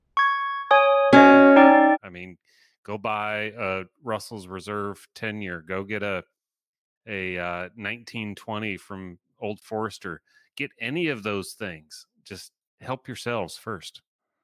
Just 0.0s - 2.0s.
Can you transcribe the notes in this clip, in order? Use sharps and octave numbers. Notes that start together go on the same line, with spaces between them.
C#6 G#6
C#5 G#5 D#6
C#4 F#4 C#5 D#5
D#4 D5 G5